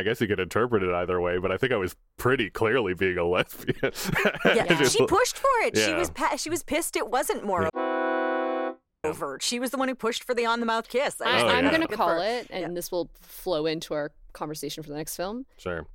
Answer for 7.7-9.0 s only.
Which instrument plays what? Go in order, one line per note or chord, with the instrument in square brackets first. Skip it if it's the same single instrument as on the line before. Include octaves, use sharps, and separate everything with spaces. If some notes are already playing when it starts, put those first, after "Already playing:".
[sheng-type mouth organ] C4 E4 F#4 B4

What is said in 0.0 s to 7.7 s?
guess you could interpret it either way but I think I was pretty clearly being a lesbian. yeah, she pushed for it. Yeah. She was pa- she was pissed it wasn't more yeah.